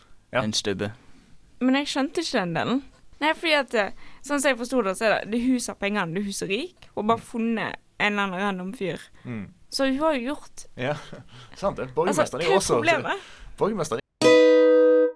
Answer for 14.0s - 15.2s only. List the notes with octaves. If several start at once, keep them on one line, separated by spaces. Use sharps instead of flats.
D#4 B4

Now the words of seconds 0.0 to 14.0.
Ja. en stubbe. Men jeg skjønte ikke den delen. Nei, fordi at Sånn som jeg forsto det, så er det det huset har pengene, det huset rik, og bare funnet en eller annen random fyr. Så hun har jo gjort Ja, sant det. Altså, Borgermesteren altså, er jo også problemet? Borgermesteren